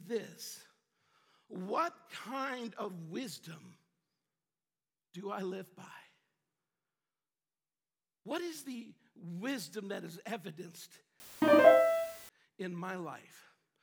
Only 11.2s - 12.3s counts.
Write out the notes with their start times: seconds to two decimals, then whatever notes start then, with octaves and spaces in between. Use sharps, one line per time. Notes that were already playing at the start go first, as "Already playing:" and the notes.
11.42 D#4
11.47 D5
11.53 D#4
11.59 C5
11.64 E5